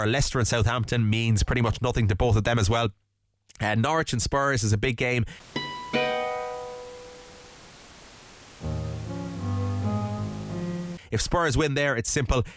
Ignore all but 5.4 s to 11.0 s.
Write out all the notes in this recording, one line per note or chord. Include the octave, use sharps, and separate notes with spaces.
B5
B4 D#5 F#5 G5
D#2 A2
F3 C#4
G2 B3
A2 G#3
G#1
F3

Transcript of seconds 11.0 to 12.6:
If Spurs win there, it's simple.